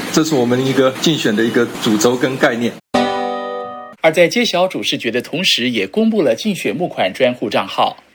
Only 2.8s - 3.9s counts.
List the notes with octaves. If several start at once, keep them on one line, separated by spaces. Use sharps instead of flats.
G3 B3 D5 D#5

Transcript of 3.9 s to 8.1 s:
而在揭晓主视觉的同时，也公布了竞选募款专户账号。